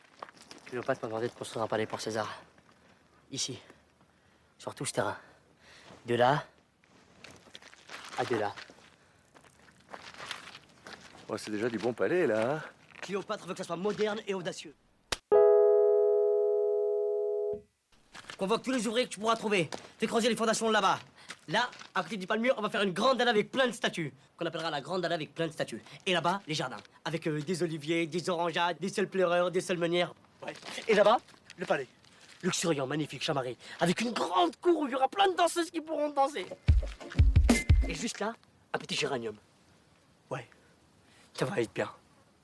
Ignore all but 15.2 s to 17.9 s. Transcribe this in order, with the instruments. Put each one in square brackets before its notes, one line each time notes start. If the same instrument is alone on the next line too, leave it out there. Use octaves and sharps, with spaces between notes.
[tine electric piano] G#4 B4 E5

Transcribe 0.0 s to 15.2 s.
Cléopâtre m'a demandé de construire un palais pour César? Ici. Sur tout ce terrain. De là à de là. Oh, c'est déjà du bon palais, là. hein Cléopâtre veut que ça soit moderne et audacieux.